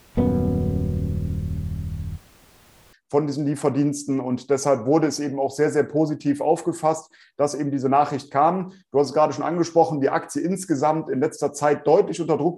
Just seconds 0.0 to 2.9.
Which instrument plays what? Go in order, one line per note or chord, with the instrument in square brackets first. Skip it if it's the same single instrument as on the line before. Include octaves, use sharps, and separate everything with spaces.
[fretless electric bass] D#1 F#2 B3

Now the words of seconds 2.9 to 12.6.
von diesen Lieferdiensten. Und deshalb wurde es eben auch sehr, sehr positiv aufgefasst, dass eben diese Nachricht kam. Du hast es gerade schon angesprochen, die Aktie insgesamt in letzter Zeit deutlich unter Druck